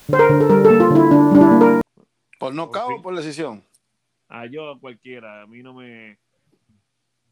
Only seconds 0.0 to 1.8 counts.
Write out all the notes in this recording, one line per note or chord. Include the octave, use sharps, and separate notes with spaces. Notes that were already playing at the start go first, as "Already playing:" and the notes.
D3 C5
A#4
D3
A4
G3 A#4
A4
A#3
F4
D3 E4
D3 D4
G3 D4
E4
A#3
A#4